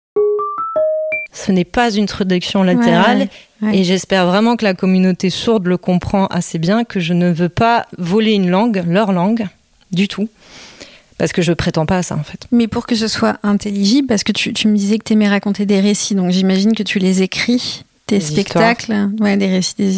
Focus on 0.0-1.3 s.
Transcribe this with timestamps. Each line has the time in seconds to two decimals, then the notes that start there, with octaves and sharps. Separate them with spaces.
0.16 G#4
0.39 D6
0.58 E6
0.76 D#5
1.12 D7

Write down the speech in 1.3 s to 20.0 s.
Ce n'est pas une traduction littérale. Et j'espère vraiment que la communauté sourde le comprend assez bien, que je ne veux pas voler une langue, leur langue, du tout. Parce que je prétends pas à ça, en fait. Mais pour que ce soit intelligible, parce que tu, tu me disais que tu aimais raconter des récits, donc j'imagine que tu les écris des, spectacles, ouais, des récits, des